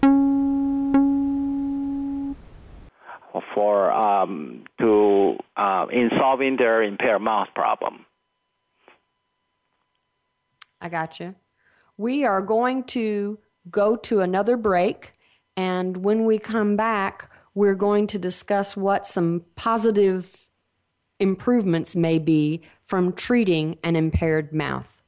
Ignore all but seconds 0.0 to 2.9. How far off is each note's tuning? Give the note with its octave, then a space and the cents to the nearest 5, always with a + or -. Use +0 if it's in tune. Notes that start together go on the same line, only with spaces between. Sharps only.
C#4 -5
C#4 +5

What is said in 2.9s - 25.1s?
for um, to uh, in solving their impaired mouth problem. I got you. We are going to go to another break, and when we come back, we're going to discuss what some positive improvements may be from treating an impaired mouth.